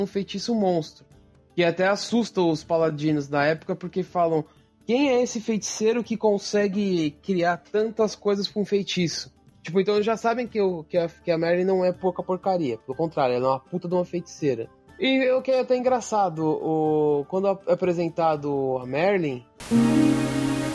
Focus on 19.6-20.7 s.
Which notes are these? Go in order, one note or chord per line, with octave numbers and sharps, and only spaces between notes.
C3 A#3 C#4 D#4